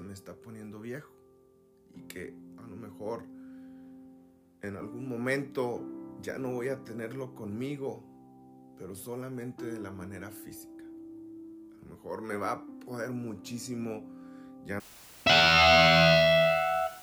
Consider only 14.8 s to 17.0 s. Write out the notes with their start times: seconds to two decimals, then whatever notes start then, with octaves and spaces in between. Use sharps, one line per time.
15.27 E5 F#5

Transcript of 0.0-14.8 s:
me está poniendo viejo y que a lo mejor en algún momento ya no voy a tenerlo conmigo, pero solamente de la manera física. A lo mejor me va a poder muchísimo ya